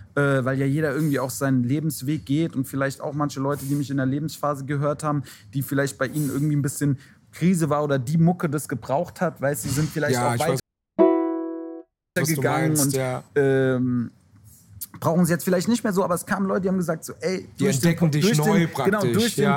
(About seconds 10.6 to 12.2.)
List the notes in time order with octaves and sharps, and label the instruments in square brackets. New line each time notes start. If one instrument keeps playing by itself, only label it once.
[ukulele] E4 F#4 B4